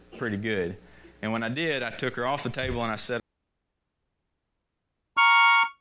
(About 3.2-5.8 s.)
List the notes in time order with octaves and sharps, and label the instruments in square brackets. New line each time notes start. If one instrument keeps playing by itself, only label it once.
[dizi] A#5 [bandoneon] C#6 F6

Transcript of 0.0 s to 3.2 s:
pretty good. And when I did, I took her off the table and I set